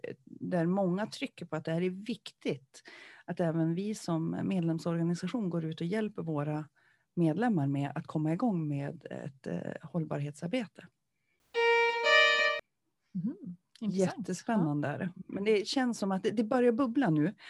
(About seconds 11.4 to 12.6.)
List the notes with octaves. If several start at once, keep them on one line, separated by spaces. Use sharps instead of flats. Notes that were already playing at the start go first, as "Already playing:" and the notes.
A#4
D5 D#5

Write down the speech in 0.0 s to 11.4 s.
där många trycker på att det här är viktigt. Att även vi som medlemsorganisation går ut och hjälper våra medlemmar med att komma igång med ett uh, hållbarhetsarbete.